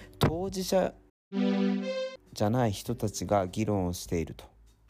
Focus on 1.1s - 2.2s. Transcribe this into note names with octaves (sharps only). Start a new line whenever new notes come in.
G3 B3
C5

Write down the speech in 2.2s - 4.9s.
じゃない人たちが議論をしていると